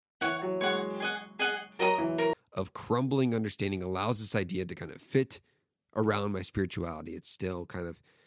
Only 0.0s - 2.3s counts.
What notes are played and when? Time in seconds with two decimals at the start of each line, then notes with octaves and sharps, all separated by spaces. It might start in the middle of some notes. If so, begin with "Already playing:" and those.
0.21 E3 C#5 F#5 C#6
0.42 F#3
0.61 G#3 C#5 F#5 C#6
1.00 G#4 D#5 F#5
1.39 G#4 D#5 F#5
1.79 F#3 A#4 D#5 A#5
1.98 E3
2.18 A#4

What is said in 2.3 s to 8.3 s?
of crumbling understanding allows this idea to kind of fit around my spirituality. It's still kind of